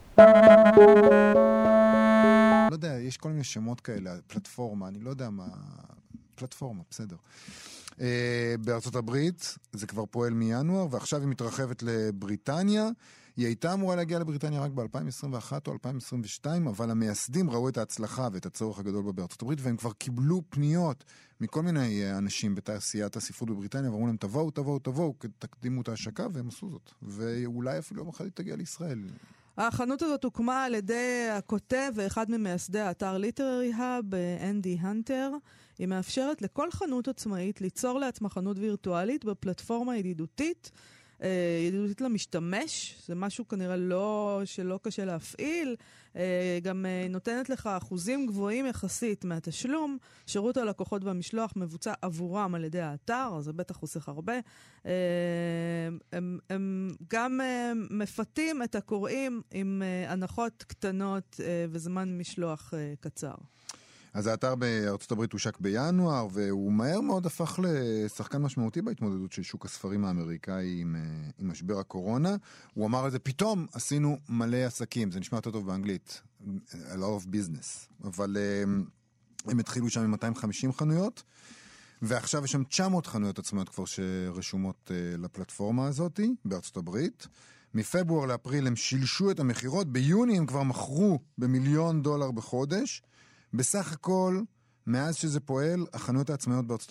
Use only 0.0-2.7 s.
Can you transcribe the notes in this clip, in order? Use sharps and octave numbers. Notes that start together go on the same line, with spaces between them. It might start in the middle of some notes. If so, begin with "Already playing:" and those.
G#3 E5
A3
G#3
A3
G#3 E5
A3
G#3
A3
G#3 G#4
A3
G#3
A3
G#3 C#5
A3 C#5
E5
C#5
G#4
G#5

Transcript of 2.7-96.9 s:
לא יודע, יש כל מיני שמות כאלה, פלטפורמה, אני לא יודע מה... פלטפורמה, בסדר. Uh, בארצות הברית זה כבר פועל מינואר, ועכשיו היא מתרחבת לבריטניה. היא הייתה אמורה להגיע לבריטניה רק ב-2021 או 2022, אבל המייסדים ראו את ההצלחה ואת הצורך הגדול בה בארצות הברית, והם כבר קיבלו פניות מכל מיני אה, אנשים בתעשיית הספרות בבריטניה, ואמרו להם, תבואו, תבואו, תבואו, תקדימו את ההשקה, והם עשו זאת. ואולי אפילו יום אחד היא תגיע לישראל. החנות הזאת הוקמה על ידי הכותב ואחד ממייסדי האתר ליטררי האב, אנדי הנטר. היא מאפשרת לכל חנות עצמאית ליצור לעצמה חנות וירטואלית בפלטפורמה ידידותית. אה, ידידותית למשתמש, זה משהו כנראה לא, שלא קשה להפעיל. אה, גם אה, נותנת לך אחוזים גבוהים יחסית מהתשלום. שירות הלקוחות והמשלוח מבוצע עבורם על ידי האתר, זה בטח חוסך הרבה. הם, הם גם מפתים את הקוראים עם הנחות קטנות וזמן משלוח קצר. אז האתר בארצות הברית הושק בינואר, והוא מהר מאוד הפך לשחקן משמעותי בהתמודדות של שוק הספרים האמריקאי עם, אה, עם משבר הקורונה. הוא אמר על זה, פתאום עשינו מלא עסקים, זה נשמע יותר טוב באנגלית, a lot of business, אבל אה, הם התחילו שם עם 250 חנויות. ועכשיו יש שם 900 חנויות עצמאיות כבר שרשומות uh, לפלטפורמה הזאת בארצות הברית. מפברואר לאפריל הם שילשו את המכירות, ביוני הם כבר מכרו במיליון דולר בחודש. בסך הכל, מאז שזה פועל, החנויות העצמאיות בארצות